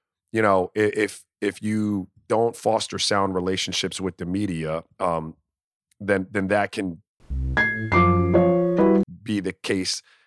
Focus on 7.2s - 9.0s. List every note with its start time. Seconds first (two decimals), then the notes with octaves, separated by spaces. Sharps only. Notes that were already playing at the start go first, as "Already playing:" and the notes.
7.30 C2
7.57 A2 G#6 C7
7.92 F#2 F3 D6 C7
8.34 F3 C#5
8.78 G3 E4 F#4 B4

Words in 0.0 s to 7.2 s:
you know if if you don't foster sound relationships with the media um then then that can